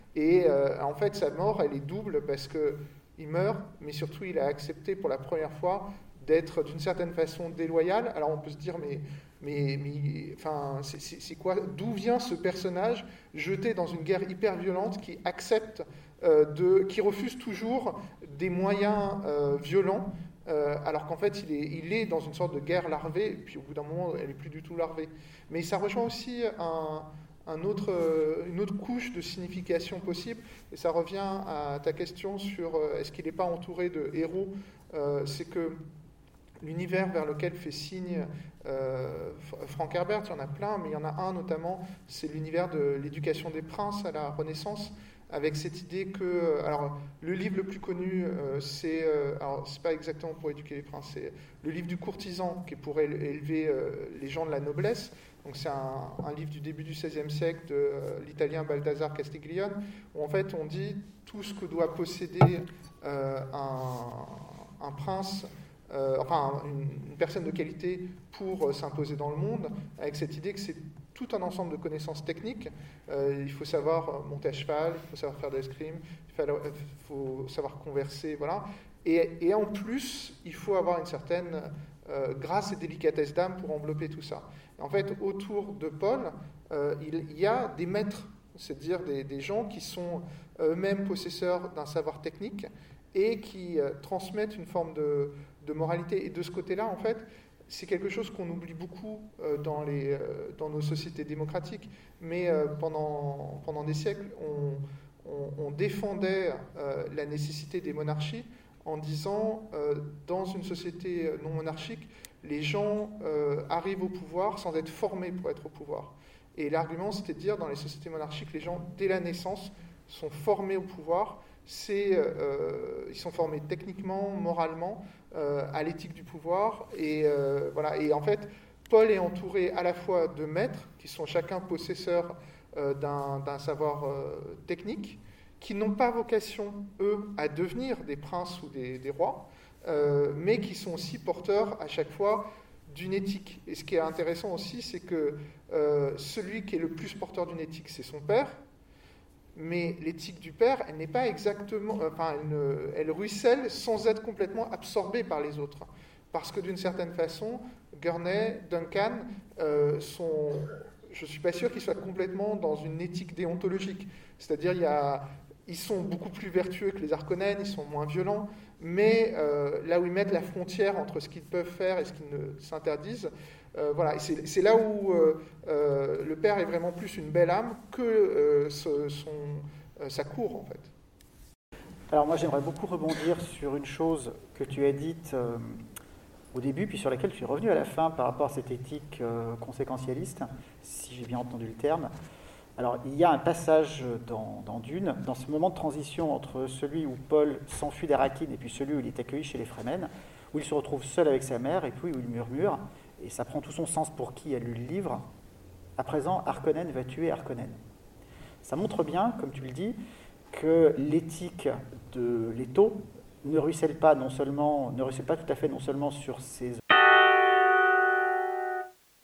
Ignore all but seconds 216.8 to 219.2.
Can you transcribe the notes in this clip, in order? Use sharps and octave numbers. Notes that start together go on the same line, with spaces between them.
F#4 G4 A4 D#5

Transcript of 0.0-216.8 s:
et euh, en fait sa mort elle est double parce que il meurt, mais surtout il a accepté pour la première fois d'être d'une certaine façon déloyal. Alors on peut se dire mais mais, mais enfin c'est quoi D'où vient ce personnage jeté dans une guerre hyper violente qui accepte euh, de, qui refuse toujours des moyens euh, violents, euh, alors qu'en fait il est, il est, dans une sorte de guerre larvée, et puis au bout d'un moment elle n'est plus du tout larvée. Mais ça rejoint aussi un, un autre, une autre couche de signification possible, et ça revient à ta question sur est-ce qu'il n'est pas entouré de héros, c'est que l'univers vers lequel fait signe euh, Frank Herbert, il y en a plein, mais il y en a un notamment, c'est l'univers de l'éducation des princes à la Renaissance, avec cette idée que, alors, le livre le plus connu, c'est, alors, c'est pas exactement pour éduquer les princes, c'est le livre du courtisan, qui est pour élever les gens de la noblesse. Donc c'est un, livre du début du XVIe siècle de l'italien Baldassare Castiglione, où en fait on dit tout ce que doit posséder un, prince euh, enfin une, personne de qualité pour euh, s'imposer dans le monde, avec cette idée que c'est tout un ensemble de connaissances techniques. Euh, il faut savoir monter à cheval, il faut savoir faire de l'escrime, il faut, savoir converser, voilà. Et, en plus, il faut avoir une certaine grâce et délicatesse d'âme pour envelopper tout ça. en fait, autour de Paul, il y a des maîtres, c'est-à-dire des, des, gens qui sont eux-mêmes possesseurs d'un savoir technique et qui transmettent une forme de, de moralité. Et de ce côté-là, en fait, c'est quelque chose qu'on oublie beaucoup euh, dans, les, euh, dans nos sociétés démocratiques. Mais euh, pendant, pendant des siècles, on, on, défendait la nécessité des monarchies en disant, dans une société non monarchique, les gens arrivent au pouvoir sans être formés pour être au pouvoir. Et l'argument, c'était de dire, dans les sociétés monarchiques, les gens, dès la naissance, sont formés au pouvoir. C'est, ils sont formés techniquement, moralement, euh, à l'éthique du pouvoir. Et, euh, voilà. et en fait, Paul est entouré à la fois de maîtres, qui sont chacun possesseurs euh, d'un savoir technique, qui n'ont pas vocation, eux, à devenir des princes ou des rois, mais qui sont aussi porteurs à chaque fois d'une éthique. Et ce qui est intéressant aussi, c'est que celui qui est le plus porteur d'une éthique, c'est son père, mais l'éthique du père, elle n'est pas exactement, euh, enfin, elle, ruisselle sans être complètement absorbée par les autres. Parce que d'une certaine façon, Gurney, Duncan euh, sont, je ne suis pas sûr qu'ils soient complètement dans une éthique déontologique. C'est-à-dire, il y a, ils sont beaucoup plus vertueux que les Harkonnen, ils sont moins violents, mais euh, là où ils mettent la frontière entre ce qu'ils peuvent faire et ce qu'ils ne s'interdisent, euh, voilà, c'est là où euh, le père est vraiment plus une belle âme que sa cour, en fait. Alors moi, j'aimerais beaucoup rebondir sur une chose que tu as dite au début, puis sur laquelle tu es revenu à la fin par rapport à cette éthique conséquentialiste, si j'ai bien entendu le terme. Alors, il y a un passage dans, Dune, dans ce moment de transition entre celui où Paul s'enfuit d'Arakine et puis celui où il est accueilli chez les Fremen, où il se retrouve seul avec sa mère et puis où il murmure, et ça prend tout son sens pour qui a lu le livre. À présent, Harkonnen va tuer Harkonnen. Ça montre bien, comme tu le dis, que l'éthique de Leto ne ruisselle pas non seulement, ne ruisselle pas tout à fait non seulement sur ses